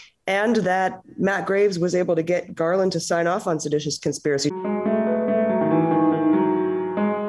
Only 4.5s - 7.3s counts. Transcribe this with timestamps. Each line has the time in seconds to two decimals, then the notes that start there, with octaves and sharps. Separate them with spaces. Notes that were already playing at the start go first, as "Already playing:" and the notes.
Already playing: F#3
4.64 G#3
4.86 A3
5.07 B3
5.28 A3
5.49 F#3
5.61 D#3
5.71 E3
5.91 D#3
6.12 D#3
6.33 F#3
6.97 G#3